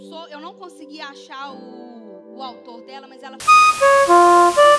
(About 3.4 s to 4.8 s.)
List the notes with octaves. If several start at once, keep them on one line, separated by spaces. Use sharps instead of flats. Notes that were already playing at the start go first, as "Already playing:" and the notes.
D#6
C#5
F4
D5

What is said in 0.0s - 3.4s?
sou, eu não consegui achar o, o autor dela, mas ela